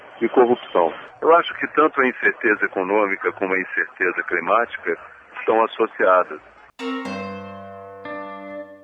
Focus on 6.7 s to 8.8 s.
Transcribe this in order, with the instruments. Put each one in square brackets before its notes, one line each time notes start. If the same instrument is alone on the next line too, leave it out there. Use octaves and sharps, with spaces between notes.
[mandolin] C4 A#4 C#6
[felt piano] G2 [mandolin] C5
[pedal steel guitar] D4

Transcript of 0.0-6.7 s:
e corrupção. Eu acho que tanto a incerteza econômica como a incerteza climática estão associadas